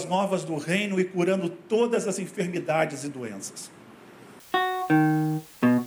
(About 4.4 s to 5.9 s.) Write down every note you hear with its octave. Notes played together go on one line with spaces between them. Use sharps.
F#4
D#3
B2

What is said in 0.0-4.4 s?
novas do reino e curando todas as enfermidades e doenças.